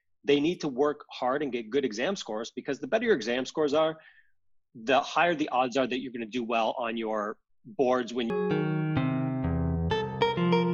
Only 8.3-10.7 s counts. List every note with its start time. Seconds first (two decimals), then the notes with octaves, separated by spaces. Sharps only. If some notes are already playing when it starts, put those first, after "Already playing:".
Already playing: F#3 G#4
8.51 D#3
8.97 C3
9.44 E2
9.90 C2 A4
10.22 A#4
10.37 F3
10.52 A#4